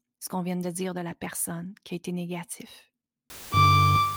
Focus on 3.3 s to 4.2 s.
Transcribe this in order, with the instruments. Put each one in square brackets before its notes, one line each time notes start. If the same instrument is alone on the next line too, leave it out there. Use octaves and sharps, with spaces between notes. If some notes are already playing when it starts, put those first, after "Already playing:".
[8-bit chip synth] G2 D3 [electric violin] D6